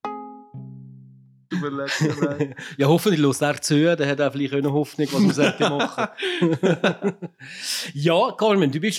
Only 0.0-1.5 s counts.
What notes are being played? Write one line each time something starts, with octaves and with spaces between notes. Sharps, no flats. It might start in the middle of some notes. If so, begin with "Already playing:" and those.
A3 C4 G#4
C3 G3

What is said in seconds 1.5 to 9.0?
überlegen. Ja, hoffentlich los er zu, der hat auch vielleicht auch eine Hoffnung, was man sollte machen. ja, Carmen, du bist